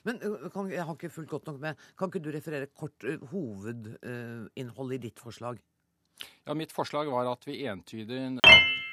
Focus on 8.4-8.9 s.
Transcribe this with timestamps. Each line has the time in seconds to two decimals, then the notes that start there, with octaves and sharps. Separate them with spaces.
8.44 G7
8.47 E7
8.49 C7
8.52 F#7